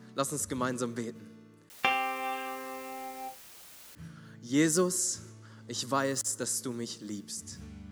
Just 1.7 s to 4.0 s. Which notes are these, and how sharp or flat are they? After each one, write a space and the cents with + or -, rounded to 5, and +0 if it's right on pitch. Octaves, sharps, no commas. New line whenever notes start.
C4 +0 G4 +10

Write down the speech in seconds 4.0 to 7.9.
Jesus, ich weiß, dass du mich liebst.